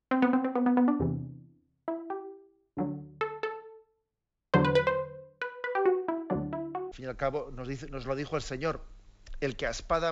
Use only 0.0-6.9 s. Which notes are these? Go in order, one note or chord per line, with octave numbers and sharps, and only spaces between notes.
C4
B3
C4
C4
B3
B3
B3
D4
E2 C3 E3
E4
G4
D2 D3 F#3
A4
A4
E2 D3 F#3 C5
B4
B4
C5
B4
B4
G4
F#4
E4
D2 D3 F#3 D4
E4
F#4